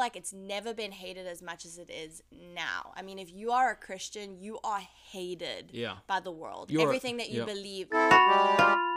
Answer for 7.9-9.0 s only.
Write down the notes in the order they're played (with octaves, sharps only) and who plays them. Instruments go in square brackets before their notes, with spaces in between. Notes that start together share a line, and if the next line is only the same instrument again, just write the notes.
[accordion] C4 E4 A4 [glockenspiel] A6
[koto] F#4 [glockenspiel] B5 F7
[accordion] G3 G#3 G4
[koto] F4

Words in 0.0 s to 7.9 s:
like it's never been hated as much as it is now. I mean, if you are a Christian, you are hated Yeah. by the world. You're- Everything that you yep. believe,